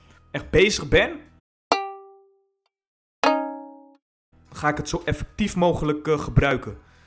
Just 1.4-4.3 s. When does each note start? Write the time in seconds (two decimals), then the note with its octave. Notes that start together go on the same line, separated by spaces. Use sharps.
1.72 G4
3.24 C#4 D#4